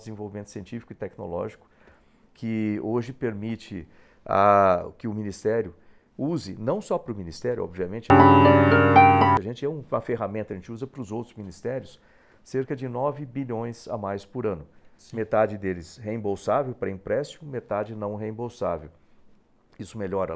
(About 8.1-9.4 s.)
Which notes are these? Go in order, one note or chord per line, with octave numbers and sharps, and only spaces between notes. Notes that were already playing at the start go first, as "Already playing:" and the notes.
Already playing: G2 C#3 F#3 G3 G5
B5
D5
A#4
G5
B5